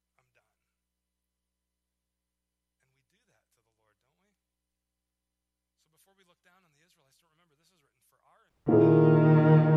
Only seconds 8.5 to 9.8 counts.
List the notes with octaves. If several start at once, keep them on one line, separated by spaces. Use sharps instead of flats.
A#2 D#3 A#3 E4 G#4